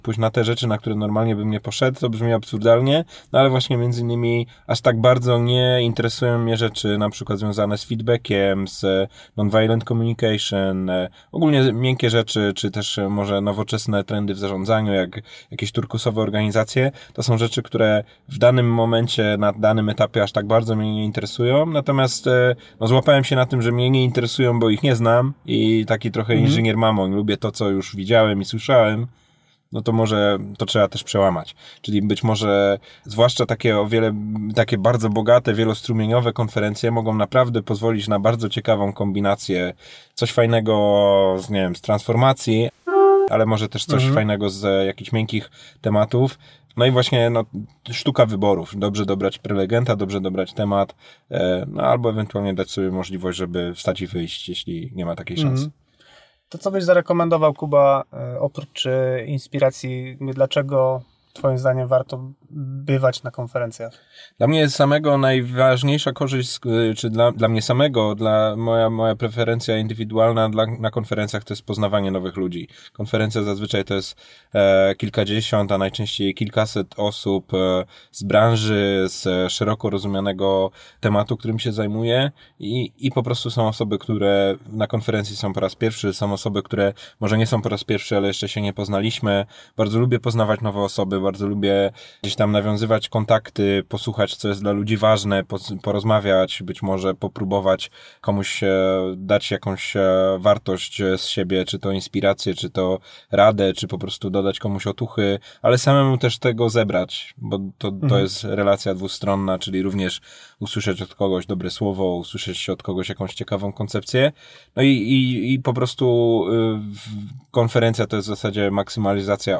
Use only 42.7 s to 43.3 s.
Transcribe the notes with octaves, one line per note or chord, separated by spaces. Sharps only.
F4
G4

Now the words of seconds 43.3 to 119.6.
ale może też coś mhm. fajnego z jakichś miękkich tematów, no i właśnie no, sztuka wyborów. Dobrze dobrać prelegenta, dobrze dobrać temat, e, no albo ewentualnie dać sobie możliwość, żeby wstać i wyjść, jeśli nie ma takiej szansy. -hmm. To co byś zarekomendował, Kuba, e, oprócz e, inspiracji, dlaczego Twoim zdaniem warto bywać na konferencjach? Dla mnie samego najważniejsza korzyść, czy dla, dla mnie samego, dla moja, moja preferencja indywidualna dla, na konferencjach to jest poznawanie nowych ludzi. Konferencja zazwyczaj to jest e, kilkadziesiąt, a najczęściej kilkaset osób e, z branży, z szeroko rozumianego tematu, którym się zajmuję i, i po prostu są osoby, które na konferencji są po raz pierwszy, są osoby, które może nie są po raz pierwszy, ale jeszcze się nie poznaliśmy. Bardzo lubię poznawać nowe osoby, bardzo lubię gdzieś tam nawiązywać kontakty, posłuchać, co jest dla ludzi ważne, porozmawiać, być może popróbować komuś e, dać jakąś e, wartość z siebie, czy to inspirację, czy to radę, czy po prostu dodać komuś otuchy, ale samemu też tego zebrać, bo to, to mhm. jest relacja dwustronna, czyli również usłyszeć od kogoś dobre słowo, usłyszeć od kogoś jakąś ciekawą koncepcję, no i, i, i po prostu y, konferencja to jest w zasadzie maksymalizacja